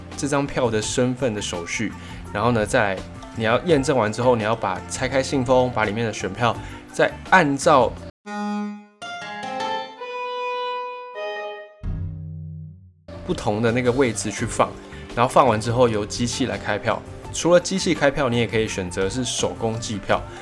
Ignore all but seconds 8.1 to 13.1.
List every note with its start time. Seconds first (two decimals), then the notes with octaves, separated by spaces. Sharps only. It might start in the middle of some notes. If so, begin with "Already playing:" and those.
8.26 G#3
9.02 F5
9.21 G#3
9.43 C4
9.60 A4
9.99 B4
11.15 G#4 D#5
11.83 F#2 D#3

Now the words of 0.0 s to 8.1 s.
这张票的身份的手续，然后呢再。你要验证完之后，你要把拆开信封，把里面的选票再按照